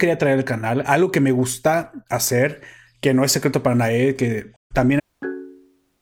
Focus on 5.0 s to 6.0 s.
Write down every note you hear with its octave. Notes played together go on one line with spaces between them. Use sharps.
C#4 F#4 A4 F#6 G#6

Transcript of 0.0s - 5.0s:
quería traer al canal, algo que me gusta hacer, que no es secreto para nadie, que también